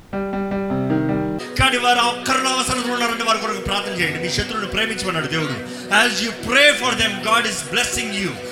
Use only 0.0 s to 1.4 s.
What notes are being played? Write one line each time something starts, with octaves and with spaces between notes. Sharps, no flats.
G3
G3
G3
C3
D#3
G3